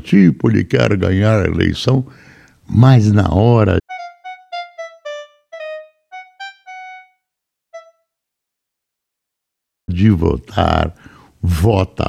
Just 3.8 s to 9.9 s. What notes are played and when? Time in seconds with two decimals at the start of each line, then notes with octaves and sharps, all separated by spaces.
3.90 F#5
3.99 F5
4.25 F#5
4.52 F5
4.79 E5
5.05 D5
5.53 E5
5.60 D#5
6.12 F#5
6.40 G5
6.67 F#5
7.74 E5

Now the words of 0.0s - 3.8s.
tipo, ele quer ganhar a eleição, mas na hora